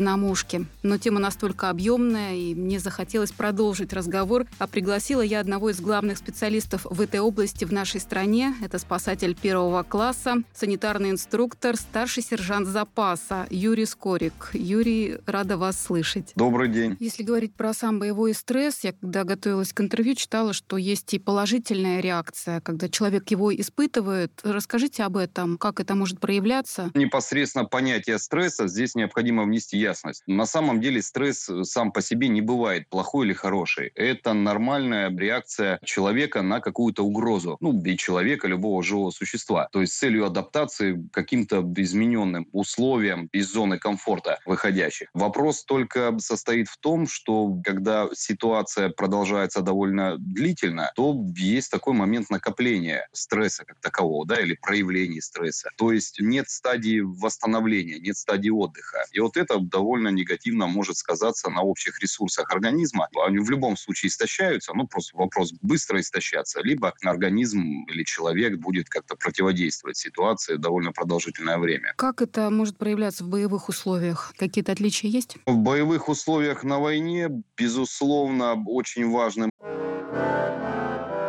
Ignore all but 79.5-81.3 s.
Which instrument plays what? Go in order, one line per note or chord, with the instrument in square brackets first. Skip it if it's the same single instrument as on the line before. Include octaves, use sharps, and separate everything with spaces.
[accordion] F#2 D#3 G#3
F2 C3 E3 A3 D4
E2 C#3 F3 A3 C4
E3 G3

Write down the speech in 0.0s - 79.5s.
«На мушке». Но тема настолько объемная, и мне захотелось продолжить разговор, а пригласила я одного из главных специалистов в этой области в нашей стране. Это спасатель первого класса, санитарный инструктор, старший сержант запаса Юрий Скорик. Юрий, рада вас слышать. Добрый день. Если говорить про сам боевой стресс, я когда готовилась к интервью, читала, что есть и положительная реакция, когда человек его испытывает. Расскажите об этом, как это может проявляться? Непосредственно понятие стресса здесь необходимо внести ясность. На самом деле стресс сам по себе не бывает плохой или хороший. Это нормальная реакция человека на какую-то угрозу. Ну, и человека, любого живого существа. То есть с целью адаптации к каким-то измененным условиям из зоны комфорта выходящих. Вопрос только состоит в том, что когда ситуация продолжается довольно длительно, то есть такой момент накопления накопления стресса как такового, да, или проявления стресса. То есть нет стадии восстановления, нет стадии отдыха. И вот это довольно негативно может сказаться на общих ресурсах организма. Они в любом случае истощаются, ну просто вопрос быстро истощаться, либо организм или человек будет как-то противодействовать ситуации довольно продолжительное время. Как это может проявляться в боевых условиях? Какие-то отличия есть? В боевых условиях на войне, безусловно, очень важным